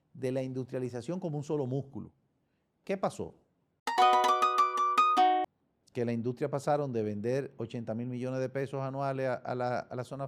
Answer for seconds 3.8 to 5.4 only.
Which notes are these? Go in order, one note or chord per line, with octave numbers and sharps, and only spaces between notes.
A#5
F#4 B4 D#5 B5
B5
B5
D6
D#6
D6
D6
D#6
D#4 F#4